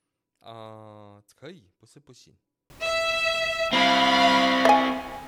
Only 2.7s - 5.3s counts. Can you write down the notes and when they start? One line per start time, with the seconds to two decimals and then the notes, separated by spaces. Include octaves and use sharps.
2.83 E5
3.73 C4 E4 F5 B5
4.65 E5 G#5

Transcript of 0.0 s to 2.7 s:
呃，可以，不是不行，